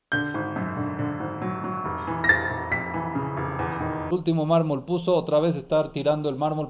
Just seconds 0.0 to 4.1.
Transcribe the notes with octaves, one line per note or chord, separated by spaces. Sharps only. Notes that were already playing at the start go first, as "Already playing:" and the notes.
D3 G6
G#1
F#2
D3
D3
G#1
F#3
F#3
F1
E3
A#6
F1 A6
F1
F2 B6
E3
C#3
F1
E2
D#3